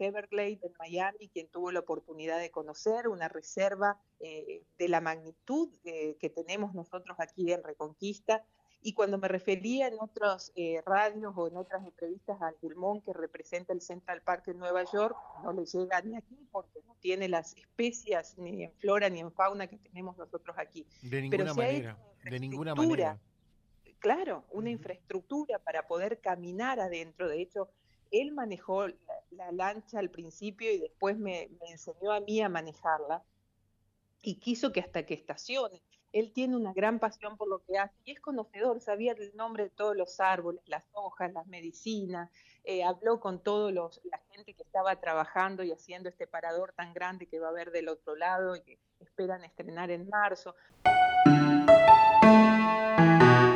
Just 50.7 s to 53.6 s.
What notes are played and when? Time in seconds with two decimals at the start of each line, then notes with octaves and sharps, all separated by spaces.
50.86 F#5
51.26 D3
51.68 E5
51.88 A5
52.22 A3
52.98 E3
53.20 B2